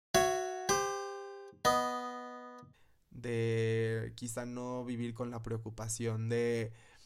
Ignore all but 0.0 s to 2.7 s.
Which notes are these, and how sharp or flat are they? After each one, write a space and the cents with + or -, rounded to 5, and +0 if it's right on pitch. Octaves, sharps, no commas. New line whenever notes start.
F#4 +0 C#5 +0 E5 +30
G4 +20 C5 -15
B3 +0 D#5 +0